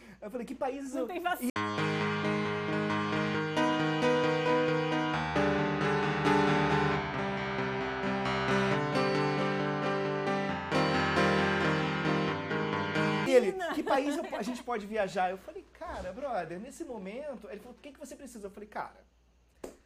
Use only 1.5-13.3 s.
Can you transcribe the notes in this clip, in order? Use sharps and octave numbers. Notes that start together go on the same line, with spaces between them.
G#2
D#3 G#3
G#2
D#3 G#3
G#2
D#3 G#3
G#2
D#3 G#3
D#3
B3 D#4 B4
D#3
B3 D#4 B4
D#3
B3 D#4 B4
D#3
B3 D#4 B4
D#2
D3 G3 D4 G#4
D#2
D3 G3 D4 G#4
D#2
D3 G3 D4 G#4
D#2
D3 G3 D4 G#4
C2
C3 G3
C2
C3 G3
C2
C3 G3
C2
C3 G3
D3
G3 C4 G4
D3
G3 C4 G4
D3
G3 C4 G4
D3
G3 C4 G4
F2
D#3 G3 C4 F4
F2
D#3 G3 C4 F4
F2
D#3 G3 C4 F4
F2
D#3 G3 C4 F4
G2
D#3 G#3
G2
D#3 G#3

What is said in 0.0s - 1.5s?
Eu falei, que países não eu... Tem vacina.